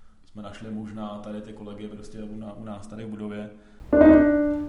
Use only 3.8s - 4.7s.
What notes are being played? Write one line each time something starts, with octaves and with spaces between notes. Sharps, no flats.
D4
D#4
D4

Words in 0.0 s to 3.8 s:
jsme našli možná tady ty kolegy prostě u nás tady v budově,